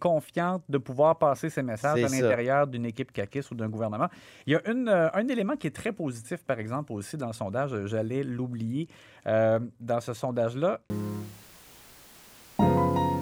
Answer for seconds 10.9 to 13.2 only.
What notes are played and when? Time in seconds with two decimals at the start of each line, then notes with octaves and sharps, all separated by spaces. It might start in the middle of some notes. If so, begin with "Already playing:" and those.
Already playing: G#2 F3 G#3
12.59 F#2 C#3 F3 B3 A#5
12.77 B5
12.96 A#5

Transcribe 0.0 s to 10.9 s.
confiante de pouvoir passer ses messages à l'intérieur d'une équipe caquiste ou d'un gouvernement. Il y a une, euh, un élément qui est très positif, par exemple, aussi dans le sondage, euh, j'allais l'oublier, euh, dans ce sondage-là,